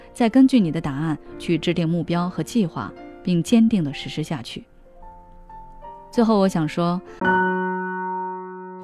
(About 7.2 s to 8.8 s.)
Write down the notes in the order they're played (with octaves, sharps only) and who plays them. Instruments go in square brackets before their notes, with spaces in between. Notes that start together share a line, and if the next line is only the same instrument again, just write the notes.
[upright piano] F#3 F#6